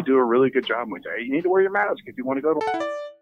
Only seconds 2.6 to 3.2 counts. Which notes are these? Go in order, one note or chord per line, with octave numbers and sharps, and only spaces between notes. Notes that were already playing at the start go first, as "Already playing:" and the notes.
A4
F#5
E4
D5